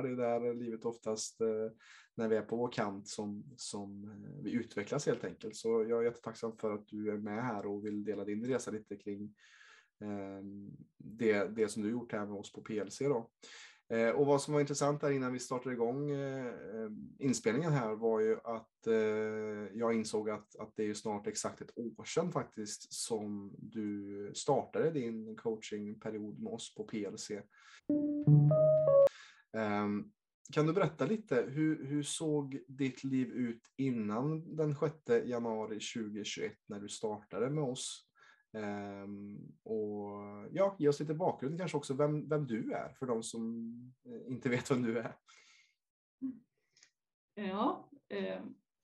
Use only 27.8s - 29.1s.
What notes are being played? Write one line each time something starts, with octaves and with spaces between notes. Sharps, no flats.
D4
D3
D#5
C#5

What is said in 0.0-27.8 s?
Det är där livet oftast, eh, när vi är på vår kant, som, som eh, vi utvecklas helt enkelt. Så jag är jättetacksam för att du är med här och vill dela din resa lite kring eh, det, det som du gjort här med oss på PLC. Då. Eh, och vad som var intressant där innan vi startade igång eh, eh, inspelningen här var ju att eh, jag insåg att, att det är ju snart exakt ett år sedan faktiskt som du startade din coachingperiod med oss på PLC.